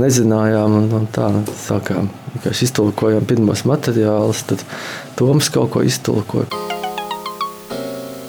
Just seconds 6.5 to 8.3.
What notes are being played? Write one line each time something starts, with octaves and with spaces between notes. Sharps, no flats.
F3 G#3 D#4 C6
F5
F#5
G#5
A#5
C6
C#6
C3 F#3 A#3 C#4